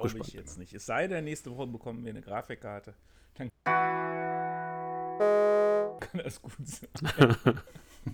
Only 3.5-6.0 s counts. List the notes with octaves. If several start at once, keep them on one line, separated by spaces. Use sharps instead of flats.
E3 F#4
G#3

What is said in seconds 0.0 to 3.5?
glaube ich jetzt nicht. Es sei denn, nächste Woche bekommen wir eine Grafikkarte. Dann